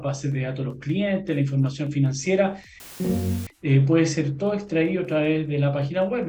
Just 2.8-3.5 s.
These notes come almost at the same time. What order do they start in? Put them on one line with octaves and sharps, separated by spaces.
F#3 A#3 F#2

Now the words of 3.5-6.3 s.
eh, puede ser todo extraído a través de la página web.